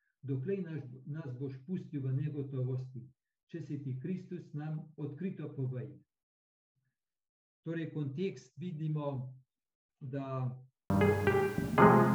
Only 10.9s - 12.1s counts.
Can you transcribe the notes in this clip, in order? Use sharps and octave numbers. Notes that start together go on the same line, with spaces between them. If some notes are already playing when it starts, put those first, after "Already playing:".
Already playing: G2 D#3 G3
G#4
G4
C3 F3 G#3 G#4